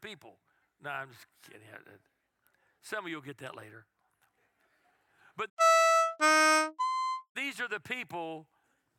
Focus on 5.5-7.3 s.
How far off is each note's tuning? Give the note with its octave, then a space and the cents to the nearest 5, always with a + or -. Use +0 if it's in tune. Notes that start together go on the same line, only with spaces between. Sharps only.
E5 -5
D#4 +0
C6 -20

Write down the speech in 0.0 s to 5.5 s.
people. No, I'm just kidding. Some of you will get that later. But